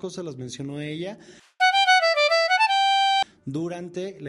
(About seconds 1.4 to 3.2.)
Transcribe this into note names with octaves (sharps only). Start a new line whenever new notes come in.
F#5
G5
F#5
E5
D5
E5
F#5
A5
G5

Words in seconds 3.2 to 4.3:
durante la